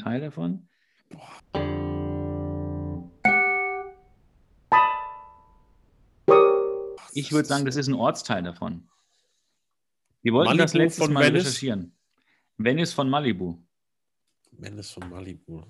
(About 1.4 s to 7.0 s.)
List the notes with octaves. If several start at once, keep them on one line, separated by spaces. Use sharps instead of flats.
F2 D3 G3
G4 F#5 C#7
A5 B5 D#6
G4 A#4 C5 C#5 C#6 D#6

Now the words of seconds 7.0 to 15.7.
ich würde sagen, das ist ein Ortsteil davon. Wir wollten Malibu das letztes Mal Venice? recherchieren. Venice von Malibu. Venice von Malibu.